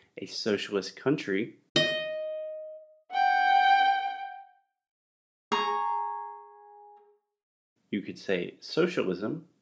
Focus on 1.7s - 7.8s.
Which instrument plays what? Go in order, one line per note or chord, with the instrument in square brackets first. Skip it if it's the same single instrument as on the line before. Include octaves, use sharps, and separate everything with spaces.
[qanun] D#5
[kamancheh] F#5 G5
[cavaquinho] G#4 A#5 C#6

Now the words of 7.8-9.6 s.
You could say socialism